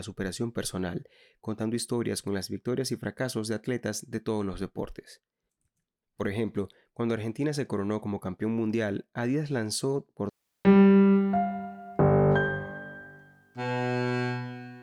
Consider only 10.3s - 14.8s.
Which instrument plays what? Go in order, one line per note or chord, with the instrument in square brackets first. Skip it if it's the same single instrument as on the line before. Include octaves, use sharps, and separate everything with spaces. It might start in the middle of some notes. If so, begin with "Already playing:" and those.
[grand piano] G3
F5
G1
G6
[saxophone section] B2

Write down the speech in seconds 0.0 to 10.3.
superación personal, contando historias con las victorias y fracasos de atletas de todos los deportes. Por ejemplo, cuando Argentina se coronó como campeón mundial, Adidas lanzó por